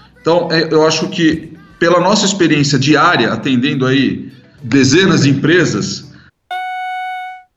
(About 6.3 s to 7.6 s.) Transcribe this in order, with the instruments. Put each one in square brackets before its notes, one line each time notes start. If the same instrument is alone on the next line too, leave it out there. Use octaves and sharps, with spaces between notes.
[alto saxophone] F#5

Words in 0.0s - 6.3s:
Então, é, eu acho que, pela nossa experiência diária, atendendo aí dezenas de empresas